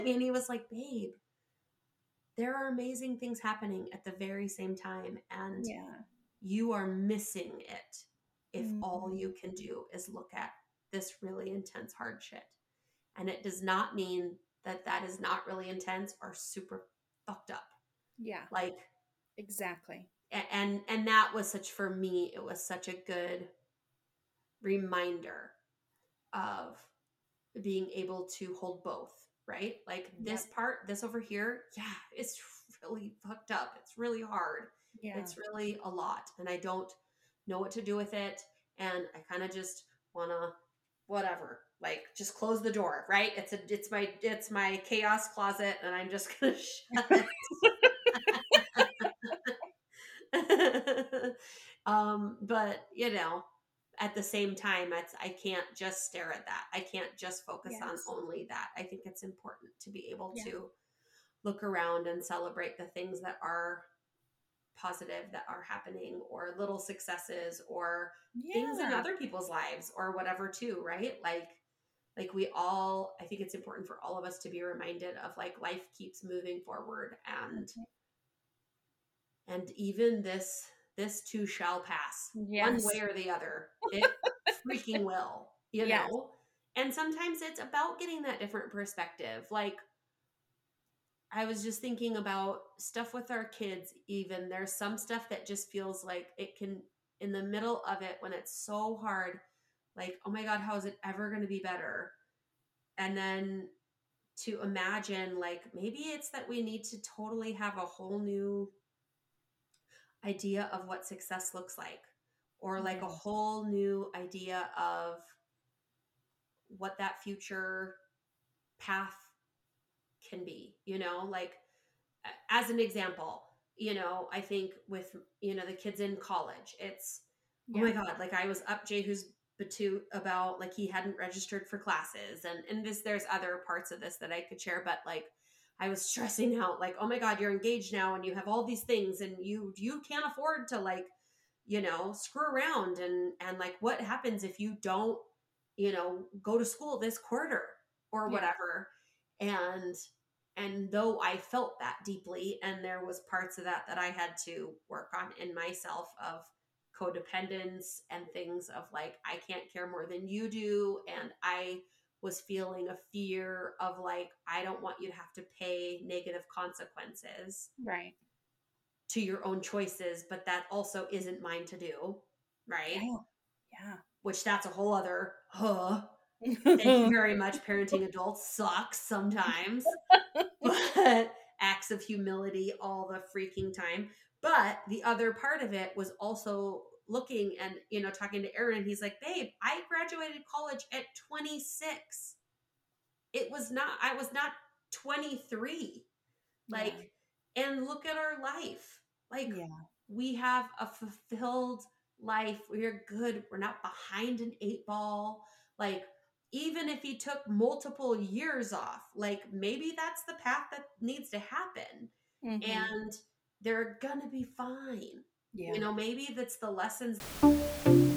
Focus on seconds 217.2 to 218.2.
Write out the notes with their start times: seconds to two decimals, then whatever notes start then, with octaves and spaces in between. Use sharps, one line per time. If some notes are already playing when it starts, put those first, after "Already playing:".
217.43 D2 D4
217.86 C3 F3 D4